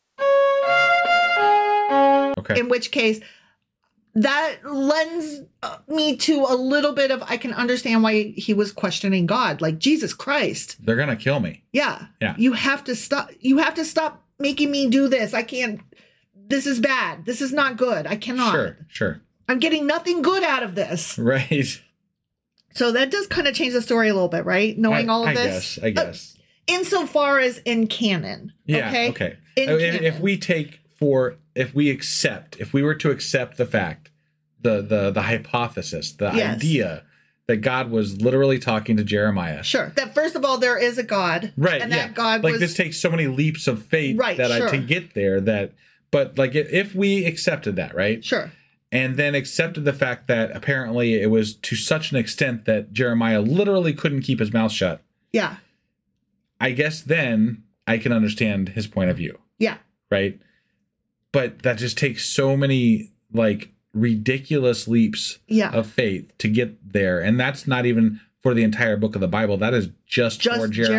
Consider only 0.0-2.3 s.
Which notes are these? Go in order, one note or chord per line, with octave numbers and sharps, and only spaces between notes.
C#5
F5
F5
G#4
C#4